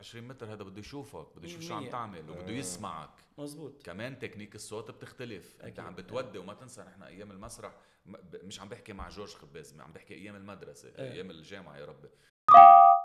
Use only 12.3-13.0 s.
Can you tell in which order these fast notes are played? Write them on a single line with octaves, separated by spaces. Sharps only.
D#6 D6 F5 G5